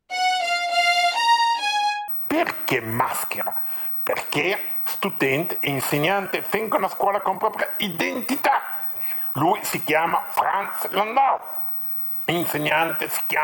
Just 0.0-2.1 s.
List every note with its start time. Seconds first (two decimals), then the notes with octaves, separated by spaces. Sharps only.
0.12 F#5
0.42 F5
0.70 F5
1.16 A#5
1.59 G#5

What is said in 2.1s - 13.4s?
Perché maschera? Perché studente e insegnante vengono a scuola con propria identità. Lui si chiama Franz Landau, insegnante si